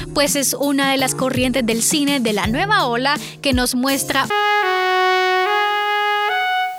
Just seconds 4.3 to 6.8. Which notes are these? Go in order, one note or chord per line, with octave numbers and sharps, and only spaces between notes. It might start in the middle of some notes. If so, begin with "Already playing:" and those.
Already playing: G#4
F#4
G#4
F#5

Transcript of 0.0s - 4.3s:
pues es una de las corrientes del cine de la nueva ola que nos muestra